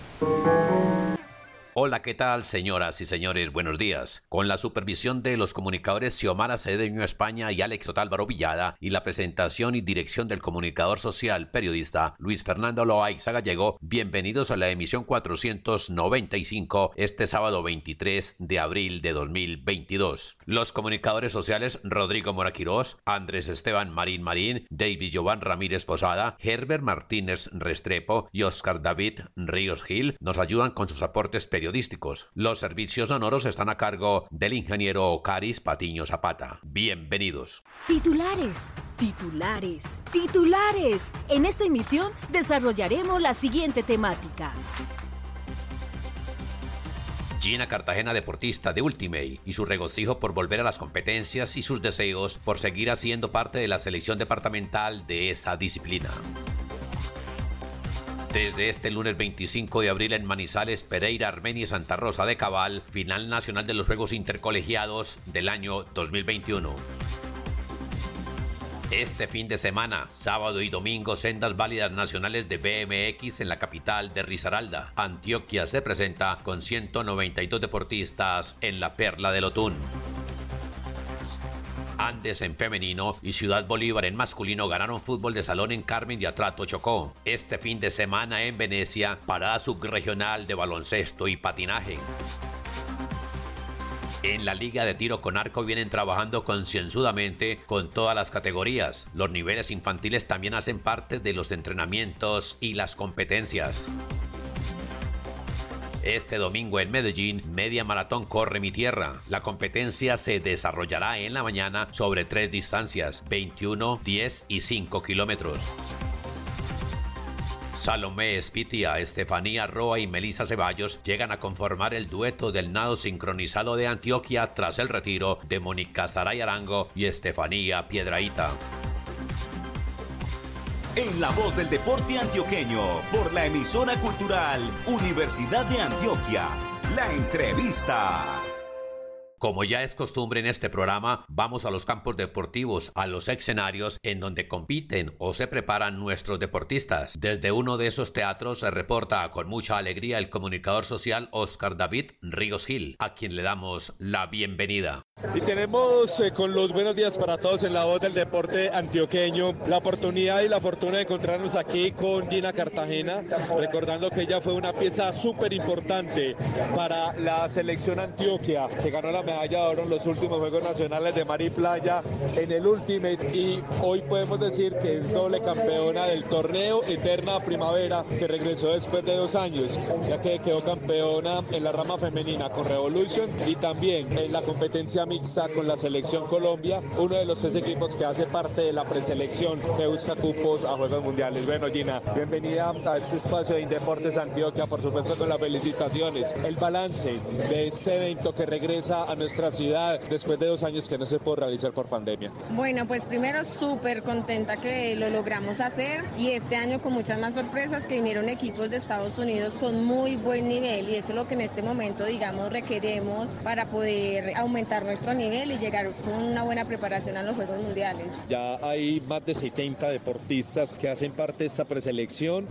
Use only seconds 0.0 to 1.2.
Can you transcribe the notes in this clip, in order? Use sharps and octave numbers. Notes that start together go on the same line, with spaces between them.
D#3
E3
F#3